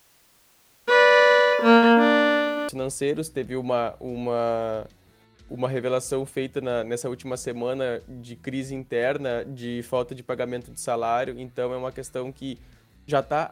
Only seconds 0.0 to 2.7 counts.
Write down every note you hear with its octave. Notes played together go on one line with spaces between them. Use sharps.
B4 D5
A#3
D4